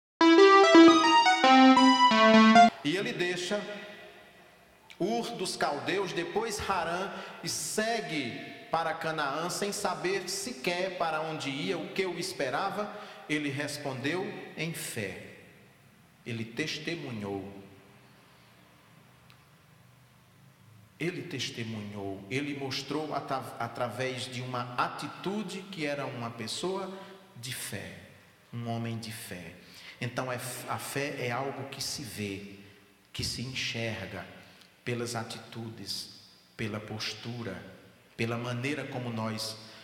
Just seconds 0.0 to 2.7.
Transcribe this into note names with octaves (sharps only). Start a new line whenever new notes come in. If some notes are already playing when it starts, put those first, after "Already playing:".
E4
G4
E5
E4
D#6
A#5
F#5
C4
B5
A3
A3
F5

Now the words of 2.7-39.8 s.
e ele deixa Ur dos caldeus, depois Harã, e segue para Canaã, sem saber sequer para onde ia, o que o esperava, ele respondeu em fé. ele testemunhou. Ele testemunhou, ele mostrou através de uma atitude que era uma pessoa de fé, um homem de fé. Então é a fé é algo que se vê, que se enxerga pelas atitudes, pela postura, pela maneira como nós